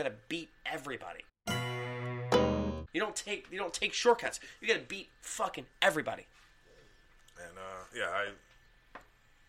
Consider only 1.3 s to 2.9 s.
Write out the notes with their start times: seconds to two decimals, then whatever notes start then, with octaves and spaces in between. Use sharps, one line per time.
1.48 B2 F5 B5
2.32 D#2 G3 G#3 C4 D#4 B4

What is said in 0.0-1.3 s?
to beat everybody.